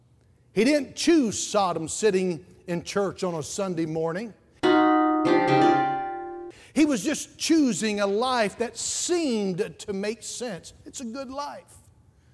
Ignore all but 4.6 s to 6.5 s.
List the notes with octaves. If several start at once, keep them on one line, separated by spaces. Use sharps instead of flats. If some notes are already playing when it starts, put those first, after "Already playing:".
D#4 F4 F#4 B5
F3 D4 G4
C#3 D#4 G4
F4 D5